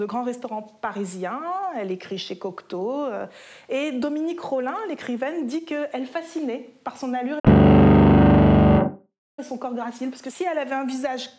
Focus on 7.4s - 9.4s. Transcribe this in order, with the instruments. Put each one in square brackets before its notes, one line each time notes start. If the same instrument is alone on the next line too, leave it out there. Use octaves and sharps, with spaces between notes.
[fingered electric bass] D2 G2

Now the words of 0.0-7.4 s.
de grands restaurants parisiens. Elle écrit chez Cocteau. Euh, et Dominique Rollin, l'écrivaine, dit qu'elle fascinait par son allure